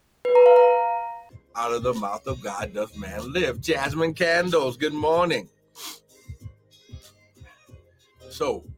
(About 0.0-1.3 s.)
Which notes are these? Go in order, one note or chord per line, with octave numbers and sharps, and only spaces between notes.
B4
A#5
F5
A#5